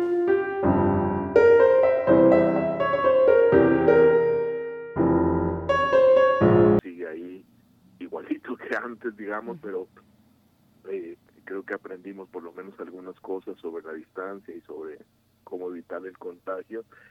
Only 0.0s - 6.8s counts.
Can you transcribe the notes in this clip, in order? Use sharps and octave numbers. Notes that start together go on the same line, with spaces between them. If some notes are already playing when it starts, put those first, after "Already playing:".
Already playing: F4
G4
G1 F2 C#3 G3
A#4
C5
E5
E2 C3 E3 G3 C5
E5
E5
C#5
C#5
C5
A#4
E2 C3 E3 G4
A#4
F1 F2 E3
C#5
C5
C#5
A#1 G#2 F3 G#3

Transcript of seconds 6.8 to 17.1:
sigue ahí igualito que antes, digamos, pero eh, creo que aprendimos por lo menos algunas cosas sobre la distancia y sobre cómo evitar el contagio.